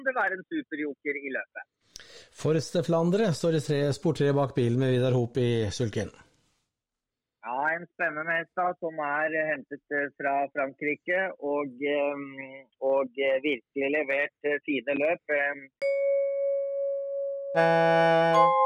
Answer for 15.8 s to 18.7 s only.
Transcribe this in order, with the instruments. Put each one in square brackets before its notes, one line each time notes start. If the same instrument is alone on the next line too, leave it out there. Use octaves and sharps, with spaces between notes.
[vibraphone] C#5
[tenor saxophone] E3
[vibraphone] C5 G#5 C6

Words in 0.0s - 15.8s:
det være en superjoker i løpet. Forreste Flandre står det tre spor tre bak bilen med Vidar Hop i sulken. Ja, en spennende hest da, som er hentet eh, fra Frankrike og, eh, og eh, virkelig levert fine løp.